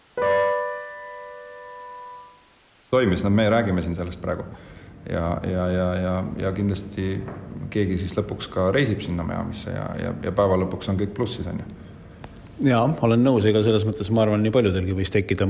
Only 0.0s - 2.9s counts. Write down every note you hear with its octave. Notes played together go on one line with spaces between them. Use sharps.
B4 D5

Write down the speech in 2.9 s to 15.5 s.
toimis, no me räägime siin sellest praegu. ja, ja, ja, ja, ja kindlasti keegi siis lõpuks ka reisib sinna Miami'sse ja, ja, ja päeva lõpuks on kõik plussis, on ju jaa, olen nõus, ega selles mõttes ma arvan, nii paljudelgi võis tekkida